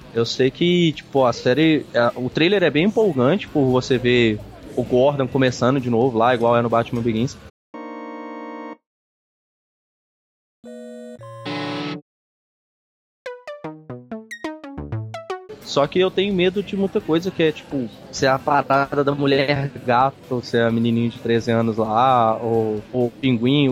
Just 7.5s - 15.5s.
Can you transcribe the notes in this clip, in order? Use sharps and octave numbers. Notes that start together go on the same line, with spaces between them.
A#3 D4 D#4 C5 A#5 C#6
A#3 B4 D#5
A#2 C#5 C6
D3 E3 F#3
B4
D5
D#3
B2
A3
A#6
D#4
C#4
D2
A2
E5
F#4